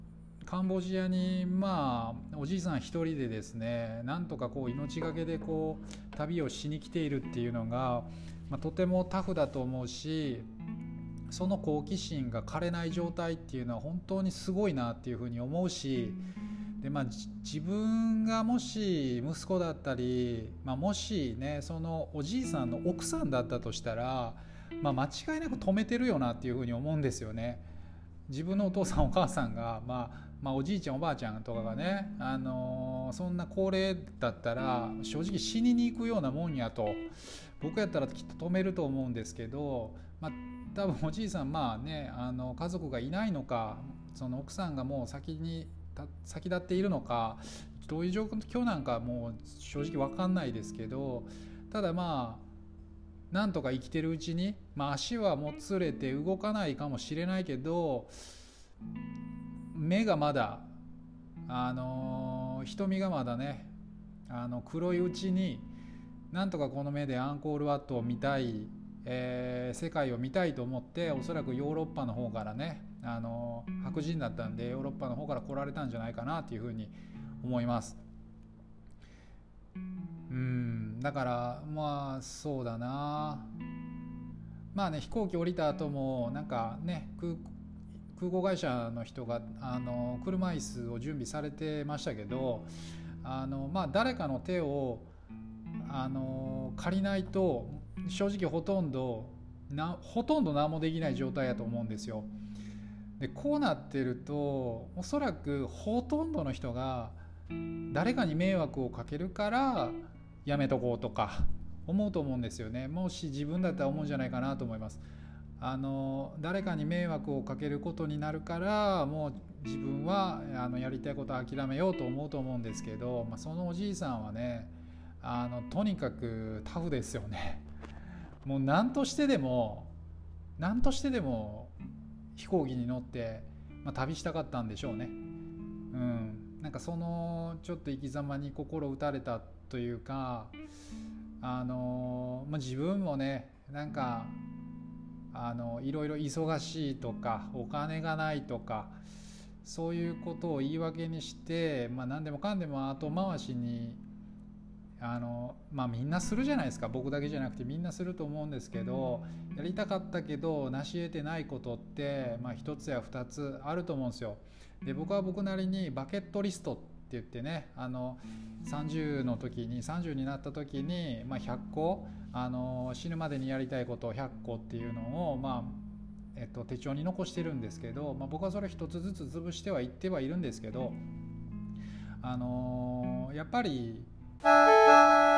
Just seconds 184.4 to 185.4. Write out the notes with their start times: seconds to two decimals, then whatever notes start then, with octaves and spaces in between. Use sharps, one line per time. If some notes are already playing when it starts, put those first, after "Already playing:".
184.44 D4 E5 G#5
184.67 A4
184.87 D4
185.09 D4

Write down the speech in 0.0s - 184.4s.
カンボジアにまあおじいさん一人でですねなんとかこう命がけでこう旅をしに来ているっていうのが、まあ、とてもタフだと思うしその好奇心が枯れない状態っていうのは本当にすごいなっていうふうに思うしでまあ、自分がもし息子だったり、まあ、もしねそのおじいさんの奥さんだったとしたら、まあ、間違いなく止めてるよなっていうふうに思うんですよね。自分のお父さんお母さんが、まあ、まあおじいちゃんおばあちゃんとかがね、あのー、そんな高齢だったら正直死にに行くようなもんやと僕やったらきっと止めると思うんですけど、まあ、多分おじいさんまあねあの家族がいないのかその奥さんがもう先に先立っているのかどういう状況なんかもう正直分かんないですけどただまあなんとか生きてるうちに、まあ、足はもつれて動かないかもしれないけど目がまだあの瞳がまだねあの黒いうちになんとかこの目でアンコールワットを見たい、えー、世界を見たいと思っておそらくヨーロッパの方からねあの白人だったんでヨーロッパの方から来られたんじゃないかなというふうに思います。うんだからまあそうだなまあね飛行機降りた後もなんかね空空港会社の人があの車椅子を準備されてましたけどあの、まあ、誰かの手をあの借りないと正直ほとんどなほとんど何もできない状態やと思うんですよ。でこうなってるとおそらくほとんどの人が誰かに迷惑をかけるからやめとこうとか思うと思うんですよね。もし自分だったら思うんじゃないかなと思います。あの誰かに迷惑をかけることになるからもう自分はあのやりたいことを諦めようと思うと思うんですけど、まあ、そのおじいさんはねあのとにかくタフですよね。もう何としてでも何としてでも飛行機に乗って、まあ、旅したかったんでしょうね。うん、なんかそのちょっと生き様に心打たれたというかあの、まあ、自分もねなんかあのいろいろ忙しいとかお金がないとかそういうことを言い訳にして、まあ、何でもかんでも後回しにあのまあみんなするじゃないですか僕だけじゃなくてみんなすると思うんですけど やりたかったけど成し得てないことって、まあ、1つや2つあると思うんですよ。で僕は僕なりにバケットリストって言ってねあの 30の時に30になった時に、まあ、100個あの死ぬまでにやりたいことを100個っていうのをまあ えっと、手帳に残してるんですけど、まあ、僕はそれ一つずつ潰してはいってはいるんですけど、あのー、やっぱり